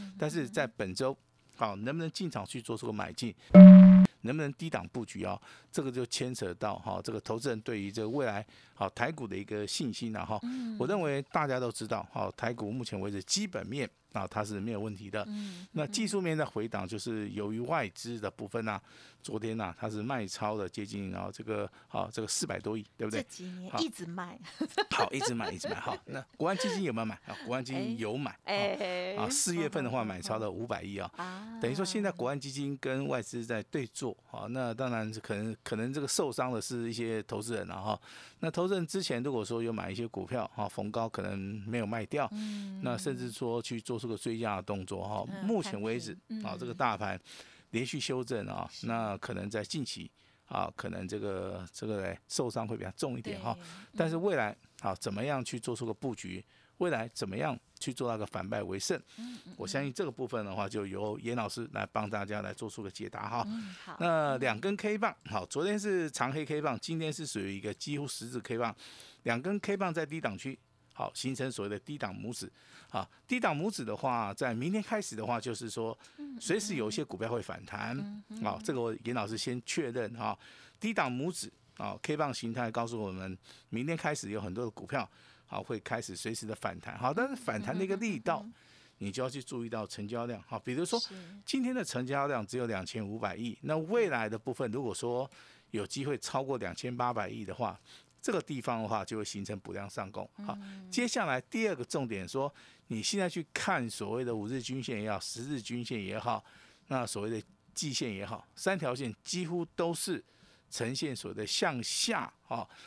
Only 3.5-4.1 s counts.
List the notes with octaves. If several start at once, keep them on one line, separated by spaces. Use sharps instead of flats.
F#3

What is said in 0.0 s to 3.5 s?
但是在本周。好，能不能进场去做这个买进？